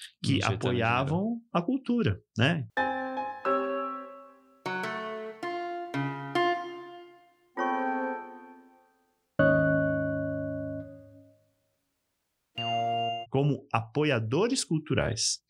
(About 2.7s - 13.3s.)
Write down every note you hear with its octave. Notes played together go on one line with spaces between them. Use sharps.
C4 G#5 A6
G#5
C4 G4 C#5 E6
F#3
A3
F4
C#3
F4
G#2 B3 C4 F4 A4 C#5 G5 C#6
D#2 G#2 C#4 C#5 D#5 F#6
A#2 F5 F7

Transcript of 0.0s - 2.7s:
que apoiavam a cultura, né?